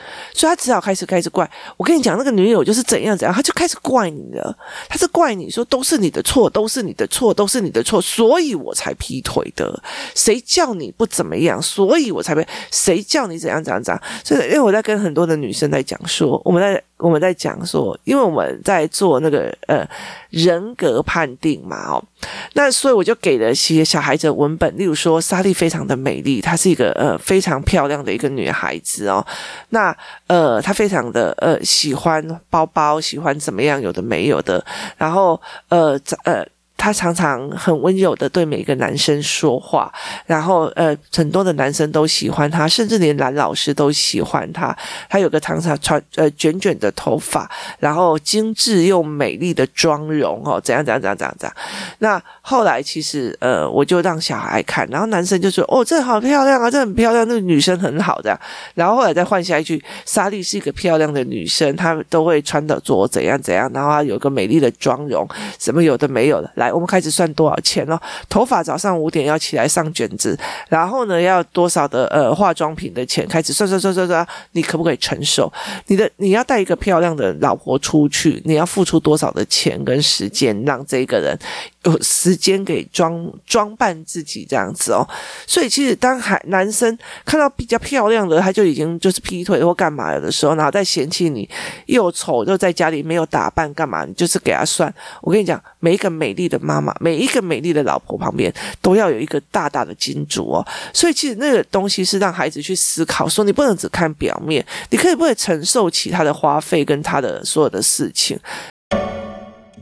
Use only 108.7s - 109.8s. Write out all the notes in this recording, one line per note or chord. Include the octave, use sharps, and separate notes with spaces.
F#3 A3 E4 D5 F#5